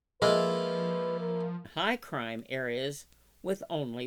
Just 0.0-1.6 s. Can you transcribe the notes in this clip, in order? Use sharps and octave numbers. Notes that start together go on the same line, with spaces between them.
F3 G#3 A#3 E4 F4 B4
A#4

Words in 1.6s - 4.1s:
high crime areas with only